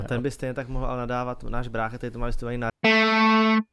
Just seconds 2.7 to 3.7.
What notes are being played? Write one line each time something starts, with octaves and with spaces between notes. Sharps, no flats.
A3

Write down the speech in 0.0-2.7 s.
A ten by stejně tak mohl ale nadávat, náš brácha tady to má vystupovaný na